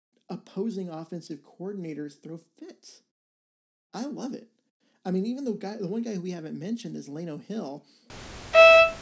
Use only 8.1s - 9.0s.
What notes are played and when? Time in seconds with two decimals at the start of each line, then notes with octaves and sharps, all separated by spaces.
8.55 E5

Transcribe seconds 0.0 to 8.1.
opposing offensive coordinators throw fits. I love it. I mean, even the guy, the one guy we haven't mentioned is Lano Hill.